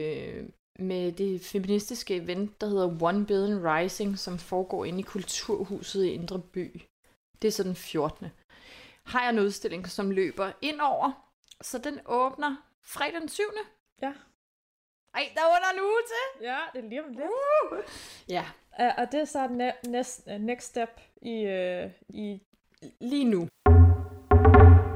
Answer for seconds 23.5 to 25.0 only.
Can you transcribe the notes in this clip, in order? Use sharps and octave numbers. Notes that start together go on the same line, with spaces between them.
E2
F2
E2
F2
E2
F2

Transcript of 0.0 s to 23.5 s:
Med, det feministiske event, der hedder One Billion Rising, som foregår inde i Kulturhuset i Indre By. Det er så den 14. Har jeg en udstilling, som løber ind over, så den åbner fredag den 7. Ja. Ej, der er under en uge til! Ja, det er lige om lidt. Uh! Ja, Uh, og det er så ne- næst, uh, next step i, uh, i lige nu.